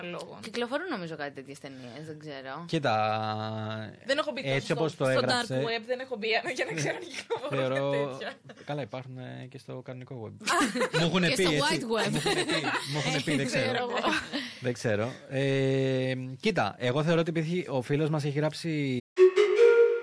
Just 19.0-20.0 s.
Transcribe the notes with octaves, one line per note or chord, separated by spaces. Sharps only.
F#4
G#4
A#4